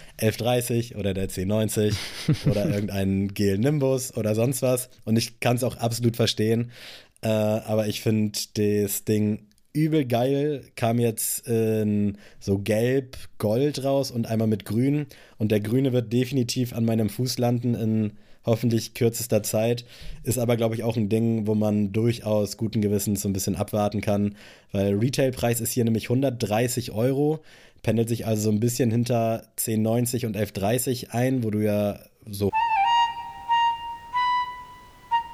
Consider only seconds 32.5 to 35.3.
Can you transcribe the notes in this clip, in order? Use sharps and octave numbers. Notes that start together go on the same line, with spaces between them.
A5
A#5
A5
G5
A#5
A#5
B5
A#5